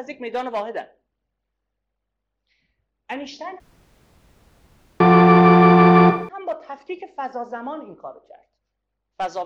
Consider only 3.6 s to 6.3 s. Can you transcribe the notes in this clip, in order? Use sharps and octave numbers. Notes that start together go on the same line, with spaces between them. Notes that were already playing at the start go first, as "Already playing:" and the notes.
F3 F#4 A4 D6